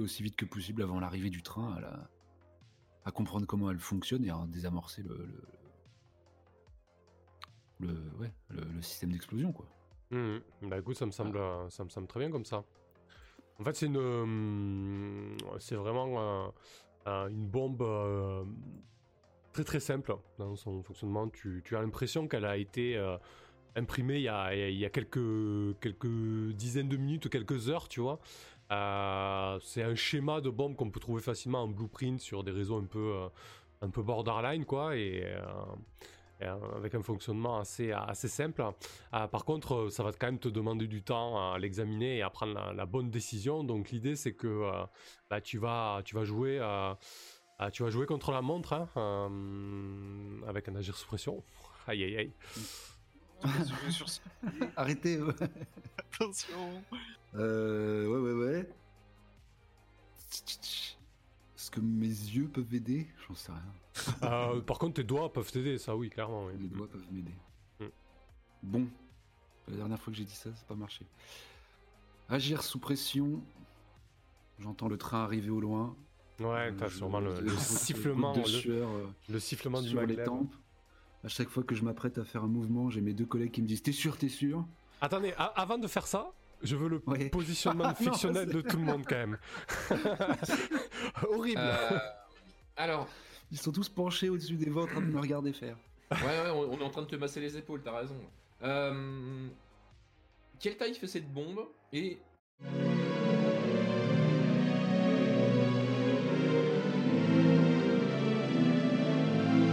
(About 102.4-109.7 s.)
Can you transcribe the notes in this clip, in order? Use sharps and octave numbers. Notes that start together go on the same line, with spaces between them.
C#3 F3 A#3 B4 C#5
D#3 F#3 A3
A#2 F#3 A#3 C5 D5
C3 D#3 F#3 A3
B2 F#3 B3 C#5 D#5
D3 F#3 A3 C4 C#5 D#5
B2 G3 B3 B4 C#5
B2 G#3 C4
C3 D#3 F#3 A#4 C5
D3 G3 B3 A4 B4
A2 E3 A3 C4 A#4 C5
E3 G3 B3
C#3 F#3 A3 D5 E5
C3 E3 G#3 B3
D#3 F#3 A3 C4
A2 E3 A3 C4 F5 G5